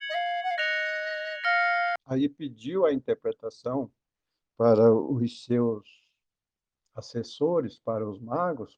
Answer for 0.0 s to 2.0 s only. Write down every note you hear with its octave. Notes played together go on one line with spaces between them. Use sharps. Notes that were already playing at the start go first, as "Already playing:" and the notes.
Already playing: G#6 C#7 F#7
D#5
F5
F#5
F5
D#5 F#6 A#6 C#7 F7
F5 F6 A#6 C#7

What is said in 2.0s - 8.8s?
Aí pediu a interpretação para os seus assessores, para os magos,